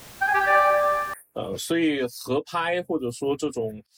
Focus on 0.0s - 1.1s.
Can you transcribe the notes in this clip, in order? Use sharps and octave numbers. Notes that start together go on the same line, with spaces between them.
G5
G#5
G4
G5
D5